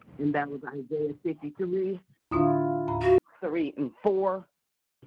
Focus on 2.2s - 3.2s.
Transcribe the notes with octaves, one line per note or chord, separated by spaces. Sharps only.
A2 D3 D4 E4 F4
D#2 A2 B5
F#4 F5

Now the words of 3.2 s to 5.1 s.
3 and 4.